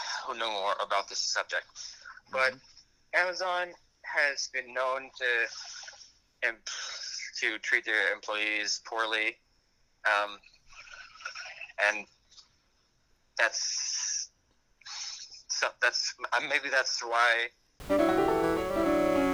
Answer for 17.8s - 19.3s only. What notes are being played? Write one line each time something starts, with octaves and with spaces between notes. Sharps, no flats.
G3 D4
F#3 E4
F#4
D3 G4
E3 A4
E3
F#3 C#5
G3
E4
F#3 D4
C#4